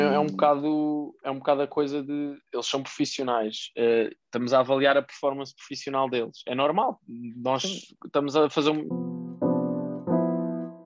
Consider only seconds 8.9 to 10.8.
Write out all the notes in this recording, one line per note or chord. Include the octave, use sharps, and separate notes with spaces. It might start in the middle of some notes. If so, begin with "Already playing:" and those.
Already playing: C3 F3 B3
C3 F3 B3 D4
F3 B3 E4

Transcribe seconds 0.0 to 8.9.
é um bocado é um bocado a coisa de eles são profissionais, uh, estamos a avaliar a performance profissional deles. É normal, nós Sim. estamos a fazer